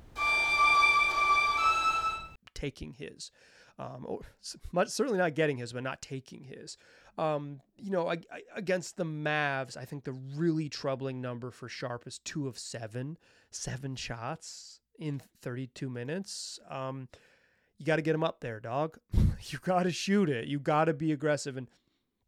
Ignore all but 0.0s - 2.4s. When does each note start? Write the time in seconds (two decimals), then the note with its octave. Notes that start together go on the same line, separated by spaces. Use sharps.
0.19 D6
1.13 D6
1.60 E6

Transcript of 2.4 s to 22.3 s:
taking his, um, or certainly not getting his, but not taking his. Um, you know, I, I, against the Mavs, I think the really troubling number for Sharpe is two of seven, seven shots in 32 minutes. Um, you got to get him up there, dog. you got to shoot it. You got to be aggressive and